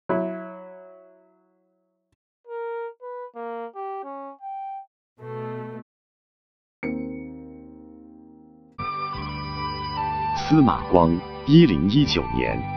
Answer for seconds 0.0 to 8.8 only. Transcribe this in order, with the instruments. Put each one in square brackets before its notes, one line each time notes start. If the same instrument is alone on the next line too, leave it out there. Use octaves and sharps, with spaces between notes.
[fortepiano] F#3 E4
[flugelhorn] A#4
B4
A#3
G4
C#4
G5
[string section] B2 A3
[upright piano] D#2 C4 A#4 C#7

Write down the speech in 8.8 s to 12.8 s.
司马光（一零一九年